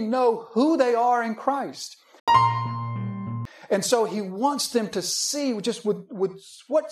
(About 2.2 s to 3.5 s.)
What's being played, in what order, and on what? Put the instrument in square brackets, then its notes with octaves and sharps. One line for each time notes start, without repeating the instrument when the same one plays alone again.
[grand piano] A#5
[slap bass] A#2 [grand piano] C6
[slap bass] A#2
G3
A#2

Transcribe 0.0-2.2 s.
know who they are in Christ.